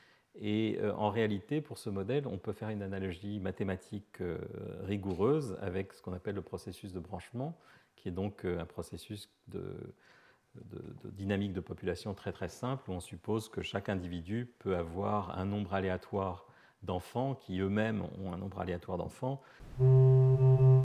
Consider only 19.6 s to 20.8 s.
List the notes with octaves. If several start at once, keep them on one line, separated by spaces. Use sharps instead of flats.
C3
C3
C3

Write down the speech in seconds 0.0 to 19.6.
Et en réalité, pour ce modèle, on peut faire une analogie mathématique rigoureuse avec ce qu'on appelle le processus de branchement, qui est donc un processus de, de, dynamique de population très très simple où on suppose que chaque individu peut avoir un nombre aléatoire d'enfants qui eux-mêmes ont un nombre aléatoire d'enfants.